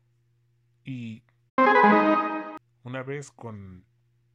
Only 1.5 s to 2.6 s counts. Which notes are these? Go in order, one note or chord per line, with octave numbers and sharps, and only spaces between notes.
C4
G#4
B4
G#3
D#4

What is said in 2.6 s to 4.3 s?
una vez con